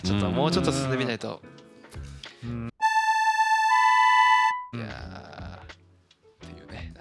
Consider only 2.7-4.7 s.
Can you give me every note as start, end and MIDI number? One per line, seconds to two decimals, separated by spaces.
2.81 4.50 81
3.71 4.68 83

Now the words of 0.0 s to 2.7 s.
ちょっともうちょっと進んでみないと。うん。